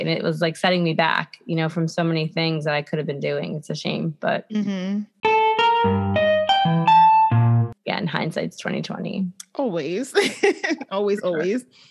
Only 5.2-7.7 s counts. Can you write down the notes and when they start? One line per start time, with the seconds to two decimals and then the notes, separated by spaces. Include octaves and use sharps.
5.25 A4
5.59 A#4
5.84 G2
6.16 D#5
6.49 G5
6.65 E3
6.87 A5
7.31 A#2